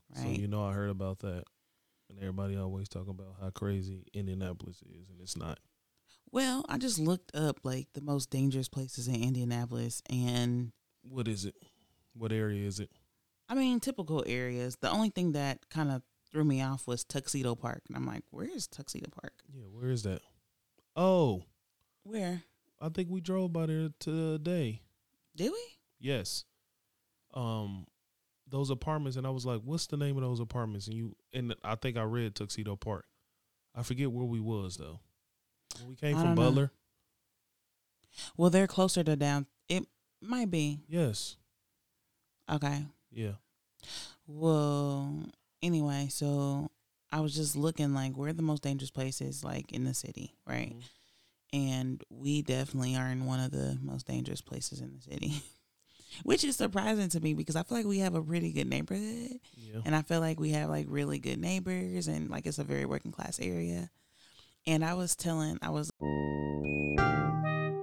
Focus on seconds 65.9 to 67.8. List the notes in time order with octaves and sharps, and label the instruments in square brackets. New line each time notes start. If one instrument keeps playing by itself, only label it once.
[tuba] D2 [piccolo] A#5
[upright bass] D3 [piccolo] D#7
[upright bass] A#2 D#3 [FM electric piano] G4 [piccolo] F5
[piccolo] D#5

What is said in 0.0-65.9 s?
Right? So you know I heard about that. And everybody always talking about how crazy Indianapolis is and it's not. well, I just looked up like the most dangerous places in Indianapolis, and What is it? What area is it? I mean typical areas. The only thing that kind of threw me off was Tuxedo Park, and I'm like, where is Tuxedo Park? Yeah, where is that? Oh, Where I think we drove by there today. did we? Yes. Um those apartments and I was like, what's the name of those apartments? And you and I think I read Tuxedo Park. I forget where we was though. When we came I from don't know. Butler. Well, they're closer to down. It might be Yes. okay. Yeah. Well, anyway, so I was just looking like where the most dangerous places like in the city, right? Mhm. And we definitely are in one of the most dangerous places in the city. Which is surprising to me because I feel like we have a pretty good neighborhood Yeah. and I feel like we have like really good neighbors and like it's a very working class area. And I was telling I was